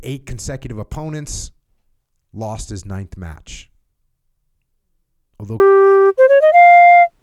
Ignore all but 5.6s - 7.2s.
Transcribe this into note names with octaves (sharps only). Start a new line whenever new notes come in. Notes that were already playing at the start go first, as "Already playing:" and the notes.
Already playing: G4
C5
C#5
D#5
F5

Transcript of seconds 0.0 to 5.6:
eight consecutive opponents, lost his ninth match. Although